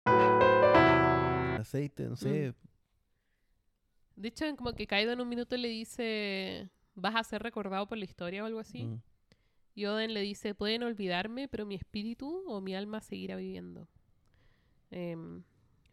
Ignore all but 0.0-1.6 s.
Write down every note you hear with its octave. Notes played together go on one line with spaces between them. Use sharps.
A2 F#3 B4
C5
D5
E2 C3 F#3 E4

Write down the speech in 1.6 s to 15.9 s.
aceite no sé De hecho, como que Kaido en un minuto le dice, vas a ser recordado por la historia o algo así. Mm. Y Oden le dice, pueden olvidarme, pero mi espíritu o mi alma seguirá viviendo. Em,